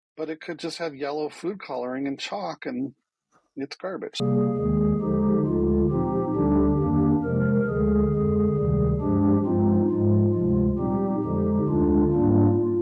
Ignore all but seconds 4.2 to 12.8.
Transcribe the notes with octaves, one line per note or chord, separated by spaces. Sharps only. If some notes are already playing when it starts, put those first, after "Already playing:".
Already playing: C3 G3 A#3 G#4
D#2 D#3 G#3
D3 F3 G#3 D#4 G4
D2 D3 G#3 F4
A#2 F3 C4 D#4 G4
D2 D3 G3 D4
F2 D#3 A#3 D4
C3 F3 G#3 A#4
D2 D3 G#3 G#4
F2 D3 G#3
D2 C3 D#3 G3
G2 F3 G#3 D4 G4
G2 F3 G#3 C4 D#4 F4
G#2 F3 G#3
D2 C3 F3 G#3
A#2 G3 C4 D#4 G4
F2 D3 F3 G#3 D#4 G4
D2 D3 G#3 D4 F4
G#2 G3 A#3 D4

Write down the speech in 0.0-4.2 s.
But it could just have yellow food coloring and chalk and it's garbage.